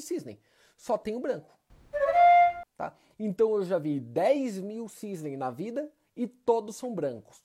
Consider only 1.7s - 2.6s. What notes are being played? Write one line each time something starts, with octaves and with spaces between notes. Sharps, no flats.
D5
C#5
E5
F5